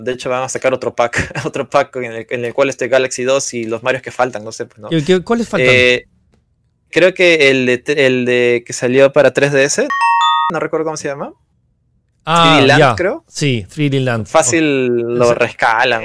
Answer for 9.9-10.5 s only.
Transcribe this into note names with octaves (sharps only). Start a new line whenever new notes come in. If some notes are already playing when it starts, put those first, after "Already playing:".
Already playing: C#6 A#6
A#5
D#6